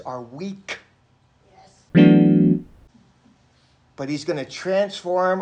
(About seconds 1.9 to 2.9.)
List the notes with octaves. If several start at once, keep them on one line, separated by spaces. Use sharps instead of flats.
E3 F#3 A3 B3 D4 F#4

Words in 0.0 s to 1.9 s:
are weak